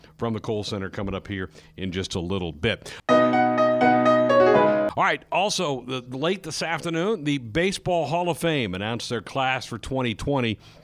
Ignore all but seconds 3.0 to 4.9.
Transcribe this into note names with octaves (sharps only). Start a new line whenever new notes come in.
B2 B3 D#4 D#5
F#5
D#5
B2 B3 D#4 F#5
D#5
C#5
F#4
G#4
C#3 G#3 D#4 B4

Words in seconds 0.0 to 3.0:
from the Kohl Center coming up here in just a little bit.